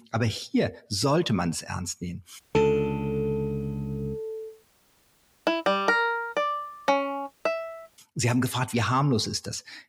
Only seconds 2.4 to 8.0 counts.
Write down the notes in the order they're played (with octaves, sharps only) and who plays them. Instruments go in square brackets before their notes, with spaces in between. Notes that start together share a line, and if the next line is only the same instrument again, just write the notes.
[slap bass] C#2 D3 [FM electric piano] A4
[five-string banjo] E4
G3
A#4
D5
C#4
E5